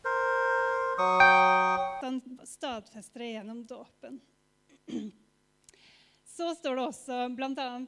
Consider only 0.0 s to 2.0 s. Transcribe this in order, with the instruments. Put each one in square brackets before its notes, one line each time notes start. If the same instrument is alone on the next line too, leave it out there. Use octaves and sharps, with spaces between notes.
[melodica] A#4 C5
F#3 C#6 D#6
[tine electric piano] G5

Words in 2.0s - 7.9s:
Han stadfester det gjennom dåpen. Så står det også bl.a.